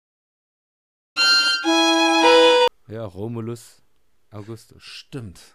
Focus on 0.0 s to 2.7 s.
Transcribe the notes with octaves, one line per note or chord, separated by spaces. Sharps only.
F6 G6
E4 G#5
B4 A#5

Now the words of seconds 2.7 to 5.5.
Ja, Romulus Augustus. Stimmt.